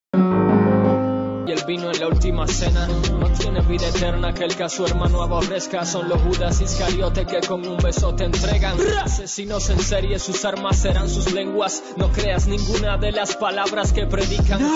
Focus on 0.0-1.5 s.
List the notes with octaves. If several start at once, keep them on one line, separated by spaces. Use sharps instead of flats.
F#3
G#1
G#2
C4
C4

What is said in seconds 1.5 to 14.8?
y el vino en la última cena. No tiene vida eterna que el que a su hermano aborrezca. Son los Judas Iscariote que con un beso te entregan. Asesinos en serie, sus armas serán sus lenguas. No creas ninguna de las palabras que predican.